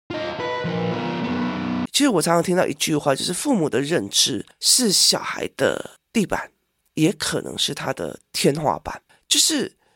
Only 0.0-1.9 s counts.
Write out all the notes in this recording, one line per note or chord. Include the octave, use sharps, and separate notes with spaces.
F4 D#5
B4
F3 A#4
B3 F4
F#2 B3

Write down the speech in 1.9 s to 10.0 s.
其实我常常听到一句话，就是父母的认知是小孩的地板，也可能是他的天花板，就是。